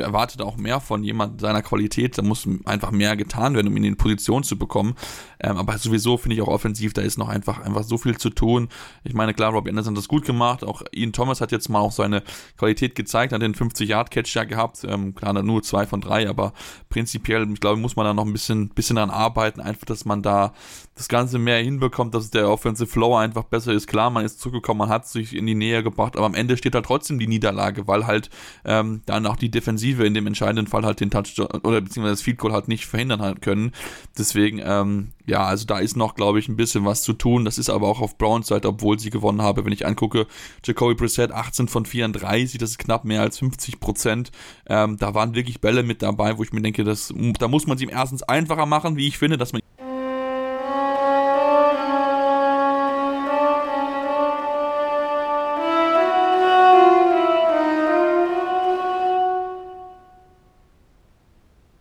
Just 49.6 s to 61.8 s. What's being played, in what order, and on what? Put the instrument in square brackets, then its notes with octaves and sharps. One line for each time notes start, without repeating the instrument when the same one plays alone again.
[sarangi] C4
C#4
C#4
D4
C#4
C#4
D4
C#4
D4
D4
E4
F#4
F#4
F4
E4
D#4
F4
F#4
F#4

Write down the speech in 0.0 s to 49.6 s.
erwarte da auch mehr von jemand seiner Qualität, da muss einfach mehr getan werden, um ihn in Position zu bekommen, ähm, aber sowieso finde ich auch offensiv, da ist noch einfach, einfach so viel zu tun. Ich meine, klar, Robbie Anderson hat das gut gemacht, auch Ian Thomas hat jetzt mal auch seine Qualität gezeigt, hat den 50-Yard-Catch ja gehabt, ähm, klar, nur zwei von drei, aber prinzipiell, ich glaube, muss man da noch ein bisschen, bisschen daran arbeiten, einfach, dass man da das Ganze mehr hinbekommt, dass der Offensive Flow einfach besser ist. Klar, man ist zurückgekommen, man hat sich in die Nähe gebracht, aber am Ende steht halt trotzdem die Niederlage, weil halt ähm, dann auch die Defensive in dem entscheidenden Fall halt den Touchdown oder beziehungsweise das Field Goal halt nicht verhindern halt können. Deswegen, ähm, ja, also da ist noch, glaube ich, ein bisschen was zu tun. Das ist aber auch auf Browns Seite, obwohl sie gewonnen habe. Wenn ich angucke, Jacoby Brissett 18 von 34, das ist knapp mehr als 50 Prozent. Ähm, da waren wirklich Bälle mit dabei, wo ich mir denke, das, da muss man es ihm erstens einfacher machen, wie ich finde, dass man